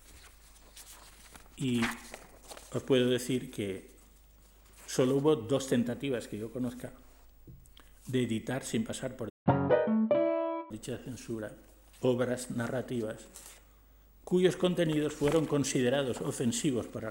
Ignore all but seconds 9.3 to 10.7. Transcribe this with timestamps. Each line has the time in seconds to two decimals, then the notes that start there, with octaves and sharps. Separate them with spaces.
9.48 F#2 C#3 C#5 F5 A#5 B5
9.70 G#4 A#4 B4 D5 D#5 G5
9.87 A3
10.11 E4 D5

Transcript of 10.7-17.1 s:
dicha censura obras narrativas cuyos contenidos fueron considerados ofensivos para